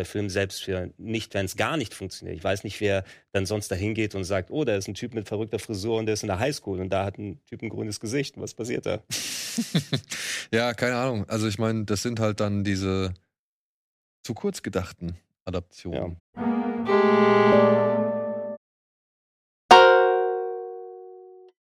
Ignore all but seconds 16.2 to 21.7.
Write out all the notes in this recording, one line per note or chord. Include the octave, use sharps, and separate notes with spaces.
G#3 A#3 B3
A#2 G#3 A3 B3 G4
D5
F#4 A#4 C5